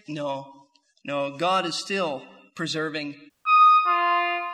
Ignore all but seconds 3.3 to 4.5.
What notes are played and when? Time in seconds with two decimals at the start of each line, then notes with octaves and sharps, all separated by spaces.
3.47 D#6
3.87 F4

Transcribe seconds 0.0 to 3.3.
No. No, God is still preserving